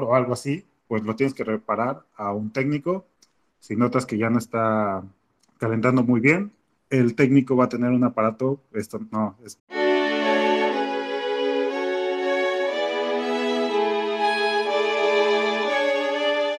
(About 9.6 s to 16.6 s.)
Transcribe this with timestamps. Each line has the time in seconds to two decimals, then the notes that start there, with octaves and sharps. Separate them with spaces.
9.73 A3 D4 F#4 A4
10.23 C#5
10.71 C#4 G#4 B4
11.71 C#4 F#4 A4 C#5
12.20 C#5
12.70 B3 E4 G#4 D5
13.19 E5
13.69 A3 E4 G#4
14.19 G#5
14.68 A3 E4 G#4 D5
15.67 D4 G#4 C#5
16.17 D5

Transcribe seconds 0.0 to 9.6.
o algo así, pues lo tienes que reparar a un técnico. Si notas que ya no está calentando muy bien, el técnico va a tener un aparato, esto no, es